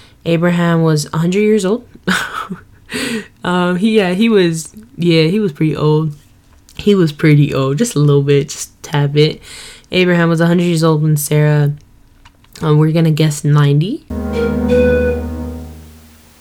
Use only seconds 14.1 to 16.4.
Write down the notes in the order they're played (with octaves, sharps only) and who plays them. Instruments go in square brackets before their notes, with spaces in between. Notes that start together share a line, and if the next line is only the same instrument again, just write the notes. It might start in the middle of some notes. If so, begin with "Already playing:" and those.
Already playing: [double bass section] D#2 D#3 G#3 B3
[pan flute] A#4
B4